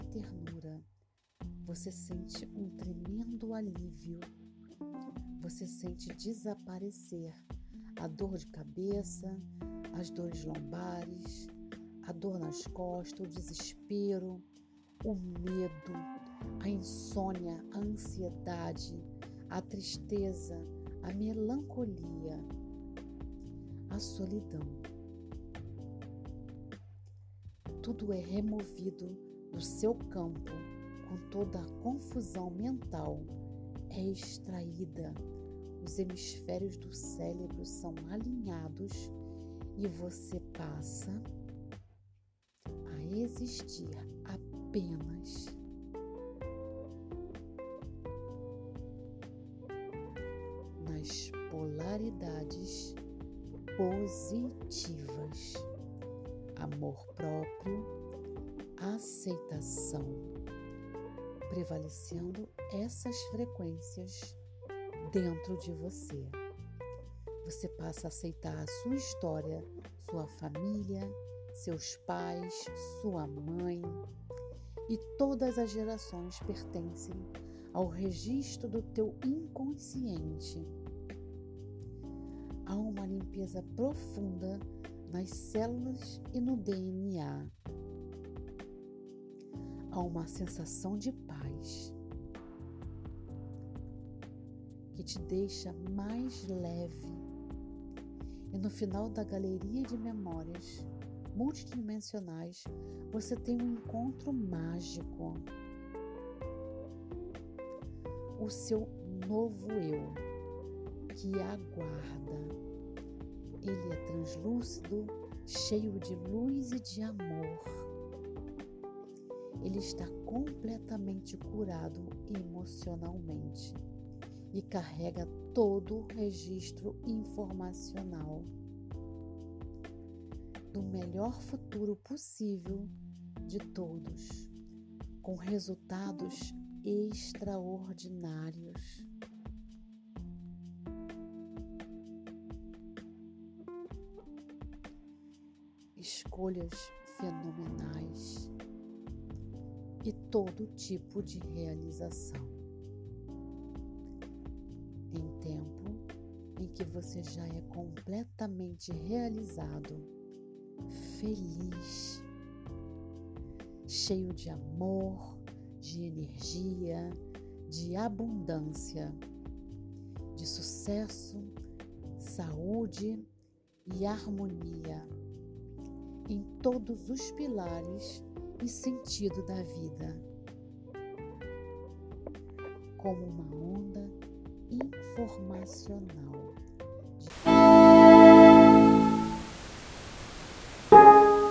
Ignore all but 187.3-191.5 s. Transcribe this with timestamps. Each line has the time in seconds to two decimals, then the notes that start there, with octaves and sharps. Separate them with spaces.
187.46 A1 E4 A4
190.92 G#4